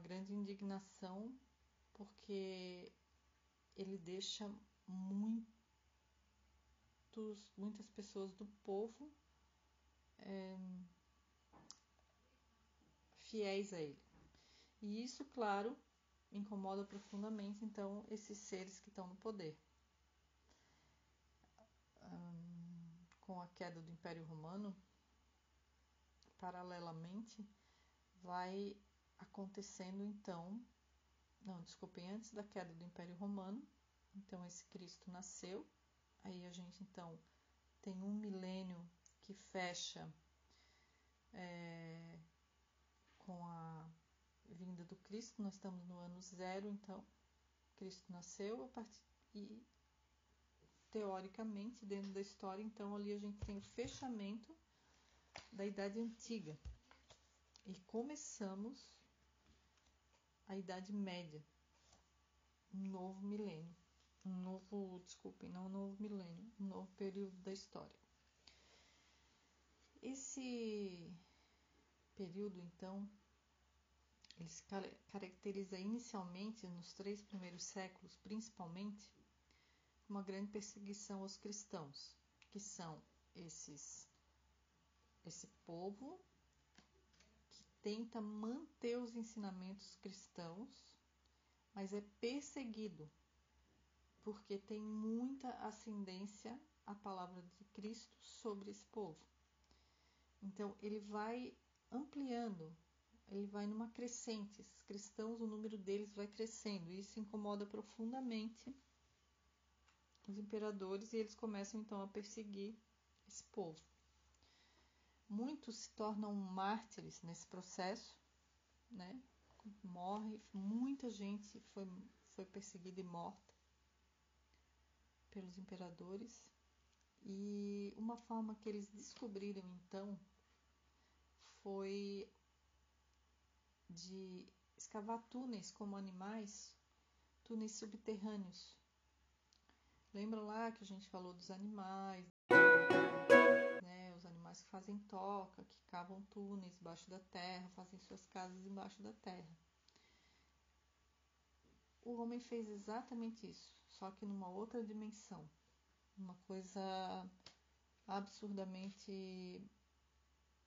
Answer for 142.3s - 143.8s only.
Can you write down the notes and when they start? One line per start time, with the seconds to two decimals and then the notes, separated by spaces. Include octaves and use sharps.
142.51 E3 C#4 F#4 B4
142.90 E3 C#4 F#4
143.30 B3 E4 B4 C#5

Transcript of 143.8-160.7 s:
né? Os animais que fazem toca, que cavam túneis embaixo da terra, fazem suas casas embaixo da terra. O homem fez exatamente isso, só que numa outra dimensão. Uma coisa absurdamente